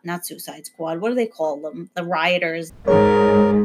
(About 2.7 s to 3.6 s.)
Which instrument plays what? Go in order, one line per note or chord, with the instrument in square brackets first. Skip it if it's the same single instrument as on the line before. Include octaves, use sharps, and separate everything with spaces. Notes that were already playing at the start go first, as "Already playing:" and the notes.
[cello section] G#2 [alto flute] G#4 [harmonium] A#4 [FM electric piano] C#5